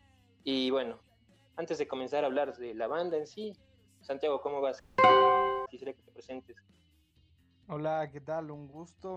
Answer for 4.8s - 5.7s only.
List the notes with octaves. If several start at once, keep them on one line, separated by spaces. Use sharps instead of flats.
C5
F#5
G4